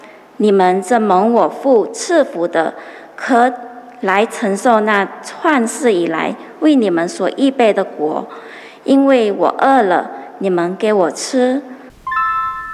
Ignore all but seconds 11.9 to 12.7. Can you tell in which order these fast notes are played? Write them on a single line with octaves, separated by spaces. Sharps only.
C6 A6 E6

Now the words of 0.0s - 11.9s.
：“你们这蒙我父赐福的，可来承受那创世以来为你们所预备的国，因为我饿了，你们给我吃。”